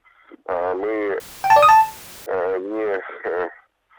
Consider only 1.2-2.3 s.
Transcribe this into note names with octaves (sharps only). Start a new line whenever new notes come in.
G5
A5
D5
D#6
A5